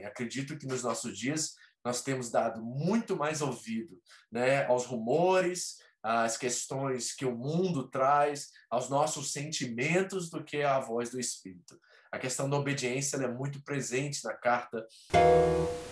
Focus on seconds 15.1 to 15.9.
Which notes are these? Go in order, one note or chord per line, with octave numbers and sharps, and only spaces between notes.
D#2 E3 F#4 B4 D#5 F5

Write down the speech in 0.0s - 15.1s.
Acredito que nos nossos dias nós temos dado muito mais ouvido né, aos rumores, às questões que o mundo traz, aos nossos sentimentos, do que à voz do Espírito. A questão da obediência é muito presente na carta